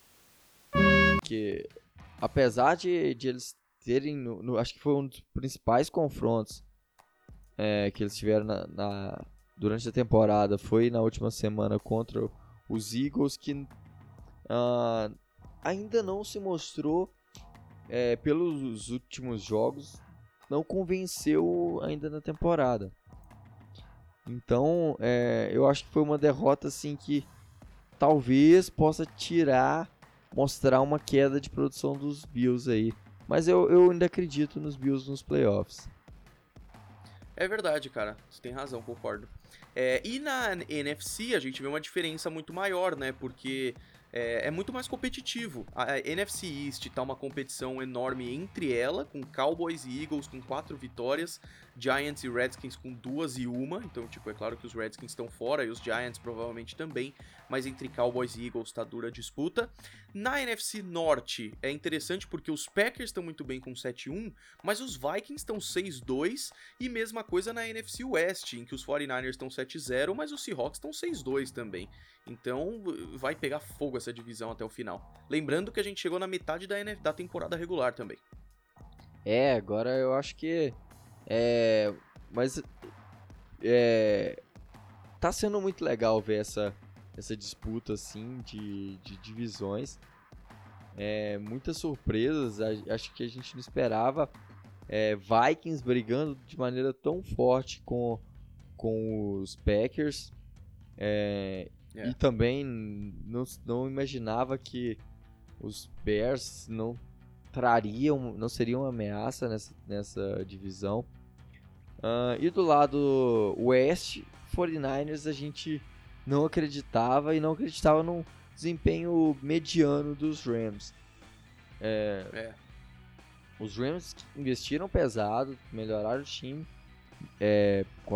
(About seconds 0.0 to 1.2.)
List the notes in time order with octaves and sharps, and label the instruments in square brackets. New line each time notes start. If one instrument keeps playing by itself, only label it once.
[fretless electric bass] D#2 G3 [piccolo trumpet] C#5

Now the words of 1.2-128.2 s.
que apesar de, de eles terem, no, no- acho que foi um dos principais confrontos é, que eles tiveram na, na- durante a temporada, foi na última semana contra os Eagles, que ah, ainda não se mostrou é, pelos últimos jogos, não convenceu ainda na temporada. Então, é, eu acho que foi uma derrota assim que talvez possa tirar, mostrar uma queda de produção dos Bills aí. Mas eu, eu ainda acredito nos Bills nos playoffs. É verdade, cara. Você tem razão, concordo. É, e na NFC a gente vê uma diferença muito maior, né? Porque é, é muito mais competitivo. A, a NFC East tá uma competição enorme entre ela, com Cowboys e Eagles com quatro vitórias, Giants e Redskins com duas e uma. Então, tipo, é claro que os Redskins estão fora e os Giants provavelmente também, mas entre Cowboys e Eagles tá dura disputa. Na NFC Norte é interessante porque os Packers estão muito bem com 7-1, mas os Vikings estão 6-2 e mesma coisa na NFC West, em que os 49ers estão 7-0, mas os Seahawks estão 6-2 também. Então vai pegar fogo essa divisão até o final. Lembrando que a gente chegou na metade da, NF da temporada regular também. É, agora eu acho que. É. Mas. É. Tá sendo muito legal ver essa, essa disputa assim de, de divisões. É, muitas surpresas, acho que a gente não esperava. É, Vikings brigando de maneira tão forte com, com os Packers. É, É. E também não, não imaginava que os Bears não trariam, não seriam uma ameaça nessa, nessa divisão. Ah, e do lado oeste, 49ers a gente não acreditava e não acreditava no desempenho mediano dos Rams. É. Os Rams investiram pesado, melhoraram o time é, com